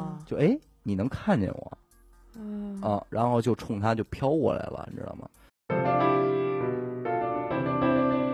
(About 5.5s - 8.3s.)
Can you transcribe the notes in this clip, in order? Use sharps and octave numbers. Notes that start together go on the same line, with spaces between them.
C3 F3 A4 C5
D4 F4
E4 G4
B2
F4 A4
D4
D4
C3 E3 C4 E4
D4
C4 E4
D4
D4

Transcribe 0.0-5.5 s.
就哎你能看见我嗯啊，然后就冲他就飘过来了，你知道吗？